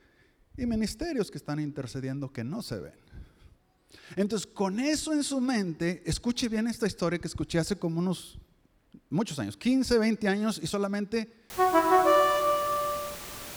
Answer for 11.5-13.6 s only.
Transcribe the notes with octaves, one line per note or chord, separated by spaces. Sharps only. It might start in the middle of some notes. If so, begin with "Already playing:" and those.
F#4
E4
F#4
D5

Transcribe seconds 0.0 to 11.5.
y ministerios que están intercediendo que no se ven. Entonces, con eso en su mente, escuche bien esta historia que escuché hace como unos muchos años, 15, 20 años, y solamente,